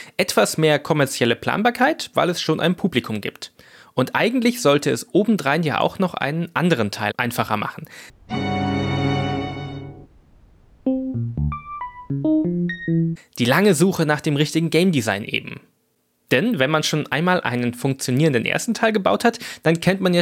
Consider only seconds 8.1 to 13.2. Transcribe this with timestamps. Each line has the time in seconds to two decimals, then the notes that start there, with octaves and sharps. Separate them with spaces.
8.30 G1 C2 G2 C#3 F#5
10.86 C4
11.14 A#2
11.38 D2
11.52 D6
11.81 B5
12.10 C#3
12.25 D#4
12.45 F3
12.69 A#6
12.88 E3